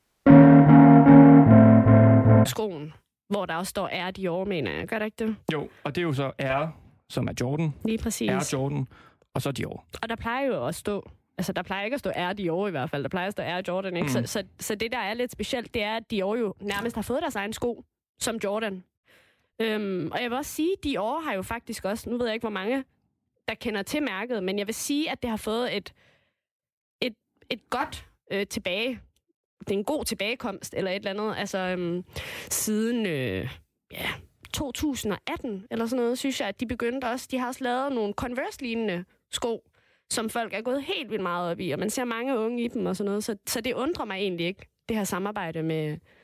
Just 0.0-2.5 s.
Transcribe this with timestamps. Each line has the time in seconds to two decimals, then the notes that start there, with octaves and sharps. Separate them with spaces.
0.26 D#3 A#3 C#4
0.66 D#3 A#3 C#4
1.06 D#3 A#3 C#4
1.46 A2 A3 C4
1.86 A2 A3 C4
2.25 A2 A3 C4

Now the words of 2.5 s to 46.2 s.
skoen, hvor der også står R Dior, mener jeg. Gør der ikke det? Jo, og det er jo så R, som er Jordan, Lige præcis. R Jordan, og så Dior. Og der plejer jo at stå... Altså, der plejer ikke at stå R Dior i hvert fald. Der plejer at stå R Jordan, ikke? Mm. Så, så, så det, der er lidt specielt, det er, at Dior jo nærmest har fået deres egen sko, som Jordan. Øhm, og jeg vil også sige, at Dior har jo faktisk også... Nu ved jeg ikke, hvor mange, der kender til mærket, men jeg vil sige, at det har fået et, et, et godt øh, tilbage... Det er en god tilbagekomst, eller et eller andet. Altså, øhm, siden... Øh, ja, 2018 eller sådan noget, synes jeg, at de begyndte også... De har også lavet nogle Converse-lignende sko, som folk er gået helt vildt meget op i, og man ser mange unge i dem og sådan noget, så, så det undrer mig egentlig ikke, det her samarbejde med,